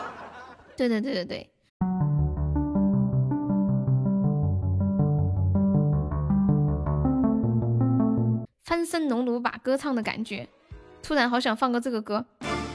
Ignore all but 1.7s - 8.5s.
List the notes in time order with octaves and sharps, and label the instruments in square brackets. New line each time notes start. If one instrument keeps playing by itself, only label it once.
[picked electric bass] F#3
D3
D2
D2
D4
G3
C3
C3
D4
G3
C3
C3
G3
D3
F#2
F#2
G3
D3
F#2
F#2
G3
D3
D2
D2
G3
D3
D2
D2
C4
A3
A#2
A#2
C4
A3
A#2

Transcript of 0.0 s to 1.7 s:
对对对对对，